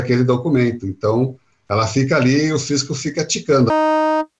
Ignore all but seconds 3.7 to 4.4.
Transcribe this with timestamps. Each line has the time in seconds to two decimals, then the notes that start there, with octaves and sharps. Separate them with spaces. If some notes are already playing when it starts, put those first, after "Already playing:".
Already playing: D#4